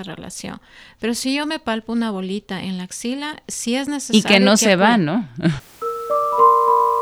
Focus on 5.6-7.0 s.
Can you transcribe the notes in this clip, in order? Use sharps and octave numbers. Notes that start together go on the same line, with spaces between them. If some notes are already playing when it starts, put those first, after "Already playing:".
A#4 E6
D5 D6
B5
A#4 C6
A#4 B5